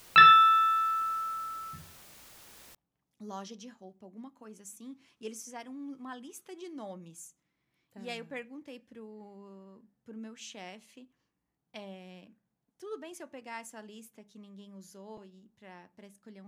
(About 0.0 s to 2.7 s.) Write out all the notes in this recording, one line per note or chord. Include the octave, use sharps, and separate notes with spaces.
E6 A6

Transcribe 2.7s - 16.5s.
loja de roupa, alguma coisa assim. E eles fizeram um- uma lista de nomes. E aí eu Tá. perguntei pro, pro meu chefe. é, tudo bem se eu pegar essa lista que ninguém usou e pra, pra escolher um